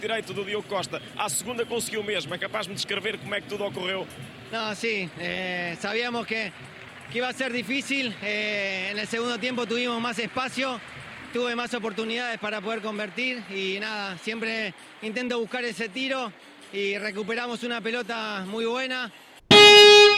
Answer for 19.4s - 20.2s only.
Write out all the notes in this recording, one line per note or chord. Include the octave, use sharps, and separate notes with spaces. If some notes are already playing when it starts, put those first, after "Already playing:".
G#4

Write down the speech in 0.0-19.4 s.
direito do Diogo Costa. À segunda conseguiu mesmo. É capaz de descrever como é que tudo ocorreu? Não, sim. Eh, sabíamos que, que iba a ser difícil. Eh, en el segundo tiempo tuvimos más espacio. Tuve más oportunidades para poder convertir y nada, siempre intento buscar ese tiro y recuperamos una pelota muy buena